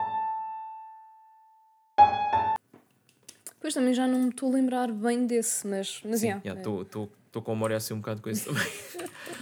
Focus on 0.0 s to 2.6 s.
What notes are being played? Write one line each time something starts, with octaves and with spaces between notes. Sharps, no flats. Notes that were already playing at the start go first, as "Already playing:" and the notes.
Already playing: A5
G#5
A5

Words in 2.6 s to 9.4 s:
Pois também já não me estou a lembrar bem desse, mas, mas Sim, yeah, é. estou com a memória assim um bocado com isso também.